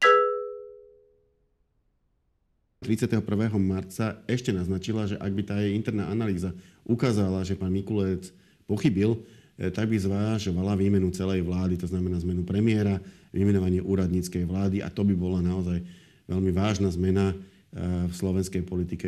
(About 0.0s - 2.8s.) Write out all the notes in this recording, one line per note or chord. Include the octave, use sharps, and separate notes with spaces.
G#4 B4 E6 G#6 B6 F7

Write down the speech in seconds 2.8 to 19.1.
31. marca ešte naznačila, že ak by tá jej interná analýza ukázala, že pán Mikulec pochybil, e, tak by zvážovala výmenu celej vlády, to znamená zmenu premiéra, vymenovanie úradníckej vlády a to by bola naozaj veľmi vážna zmena v slovenskej politike